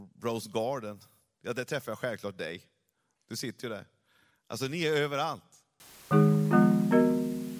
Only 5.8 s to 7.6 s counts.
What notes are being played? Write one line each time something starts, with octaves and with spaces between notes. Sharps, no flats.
D#3 G#3 D#4 G#4
F3 G#3 B3 F4
B3 F#4 A#4 D#5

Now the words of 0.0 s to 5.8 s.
Rose Garden. Ja, där träffar jag självklart dig. Du sitter ju där. Alltså ni är överallt.